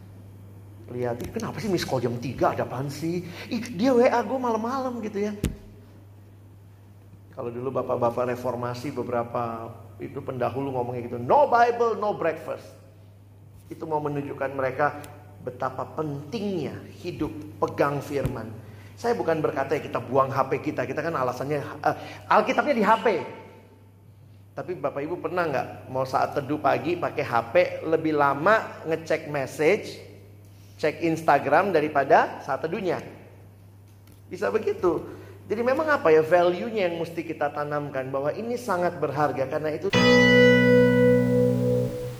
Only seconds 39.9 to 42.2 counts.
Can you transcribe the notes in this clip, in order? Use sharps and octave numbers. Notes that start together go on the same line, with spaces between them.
B1 B4